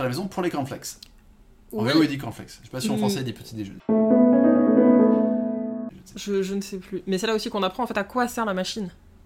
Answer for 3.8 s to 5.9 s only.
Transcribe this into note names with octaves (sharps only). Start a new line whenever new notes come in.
A3
B3
C#4
D#4
C#4
A3
B3
A3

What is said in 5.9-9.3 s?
je ne sais je, je ne sais plus. Mais c'est là aussi qu'on apprend en fait à quoi sert la machine.